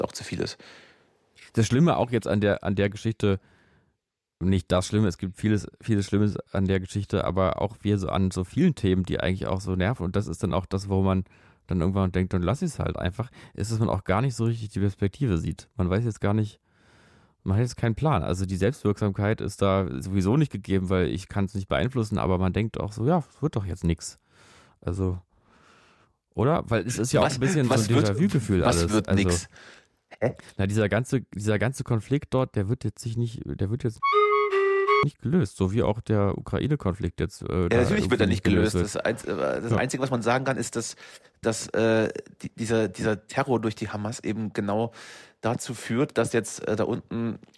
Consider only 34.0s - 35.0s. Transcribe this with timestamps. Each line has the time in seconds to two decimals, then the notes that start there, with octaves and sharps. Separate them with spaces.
34.03 C#6
34.12 G#4 D#6
34.31 C#6
34.50 G4
34.87 G#4 C#6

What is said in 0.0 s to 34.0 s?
auch zu viel ist. das Schlimme auch jetzt an der, an der Geschichte, nicht das Schlimme, es gibt vieles, vieles Schlimmes an der Geschichte, aber auch wir so an so vielen Themen, die eigentlich auch so nerven. Und das ist dann auch das, wo man dann irgendwann denkt, dann lass ich es halt einfach, ist, dass man auch gar nicht so richtig die Perspektive sieht. Man weiß jetzt gar nicht, man hat jetzt keinen Plan. Also die Selbstwirksamkeit ist da sowieso nicht gegeben, weil ich kann es nicht beeinflussen, aber man denkt auch so, ja, es wird doch jetzt nix. Also, oder? Weil es ist ja auch ein bisschen so ein Déjà-vu-Gefühl Was alles. wird also, nix? Na, dieser ganze, dieser ganze Konflikt dort, der wird jetzt sich nicht, der wird jetzt